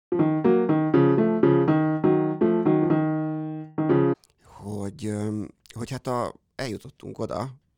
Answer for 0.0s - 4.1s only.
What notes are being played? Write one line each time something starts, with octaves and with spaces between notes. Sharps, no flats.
F3
D#3
F#3 A#3
D#3
C#3 F3
F3 A3
C#3 F3
D#3
D#3 F#3
F3 A3
D#3 F#3
F3
D#3
D#3
C#3 F3